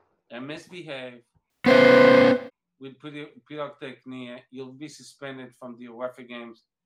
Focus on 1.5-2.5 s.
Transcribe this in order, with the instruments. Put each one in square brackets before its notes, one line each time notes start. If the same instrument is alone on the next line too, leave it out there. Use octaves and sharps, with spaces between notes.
[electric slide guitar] B3 C#4 E5 [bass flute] B4 [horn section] C5